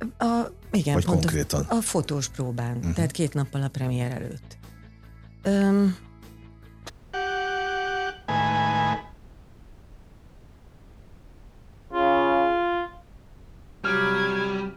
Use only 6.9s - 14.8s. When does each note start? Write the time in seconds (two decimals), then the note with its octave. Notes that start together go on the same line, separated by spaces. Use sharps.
7.14 G4 F#5
8.28 A2 D#3 G#3 B4 G#5
11.93 C#3 F4
13.84 C3 F#3 G3 F6 G#6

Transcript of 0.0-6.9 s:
A, igen, Vagy konkrétan? A, a fotós próbán, uh-huh. tehát két nappal a premier előtt. Öm,